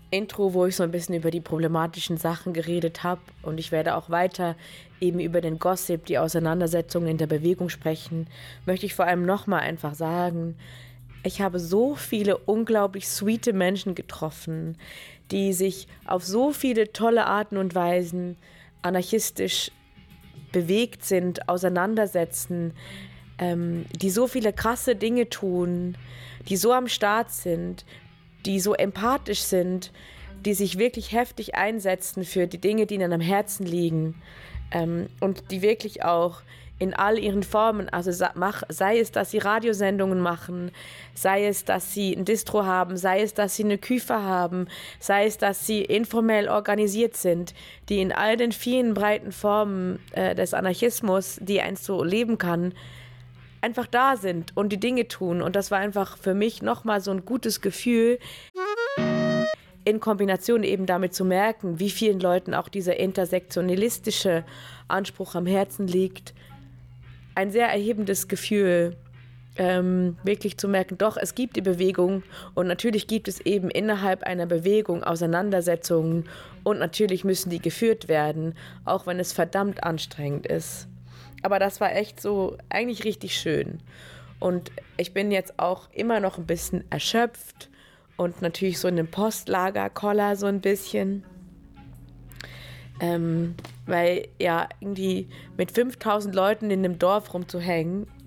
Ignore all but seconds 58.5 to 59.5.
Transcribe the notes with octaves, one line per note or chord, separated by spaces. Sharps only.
F#4
G#4
A#4
C#5
D#3 F#3 A#3 F#4 D#5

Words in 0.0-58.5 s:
Intro, wo ich so ein bisschen über die problematischen Sachen geredet habe und ich werde auch weiter eben über den Gossip, die Auseinandersetzungen in der Bewegung sprechen, möchte ich vor allem nochmal einfach sagen, ich habe so viele unglaublich sweete Menschen getroffen, die sich auf so viele tolle Arten und Weisen anarchistisch bewegt sind, auseinandersetzen, ähm, die so viele krasse Dinge tun, die so am Start sind, die so empathisch sind, die sich wirklich heftig einsetzen für die Dinge, die ihnen am Herzen liegen ähm, und die wirklich auch in all ihren Formen. Also sei es, dass sie Radiosendungen machen, sei es, dass sie ein Distro haben, sei es, dass sie eine Küfe haben, sei es, dass sie informell organisiert sind, die in all den vielen breiten Formen äh, des Anarchismus, die eins so leben kann, einfach da sind und die Dinge tun. Und das war einfach für mich nochmal so ein gutes Gefühl,